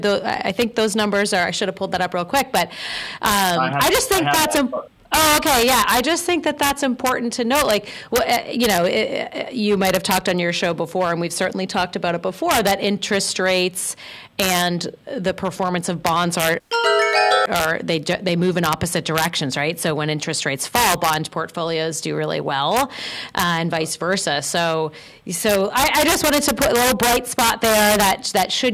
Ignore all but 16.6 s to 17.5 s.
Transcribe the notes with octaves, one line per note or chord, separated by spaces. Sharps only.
A#4 A#5 F6 G7
G#4 E5 E6 F6 G6
A6 C#7
D#5 F#5 G#5 G6 A6
B4 C5 E6 G6